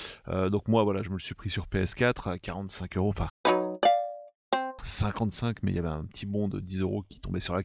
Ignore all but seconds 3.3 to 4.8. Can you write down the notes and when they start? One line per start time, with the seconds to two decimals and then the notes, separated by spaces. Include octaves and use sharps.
3.45 F#3 D#4 B4
3.83 D5 F5
4.53 C4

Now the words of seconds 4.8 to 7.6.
55 mais il y avait un petit bon de 10 euros qui tombait sur la